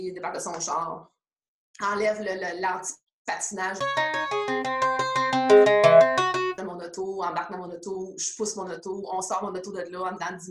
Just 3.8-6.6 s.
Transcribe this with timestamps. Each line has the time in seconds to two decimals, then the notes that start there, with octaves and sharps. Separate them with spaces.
3.81 C#5
3.97 D#4
4.14 C#5
4.31 G#4
4.48 C4
4.65 C4
4.82 C5
4.99 C5
5.16 C4
5.33 C4
5.50 G#3
5.66 G#3
5.84 E3
6.01 C4
6.18 F#4
6.34 F#4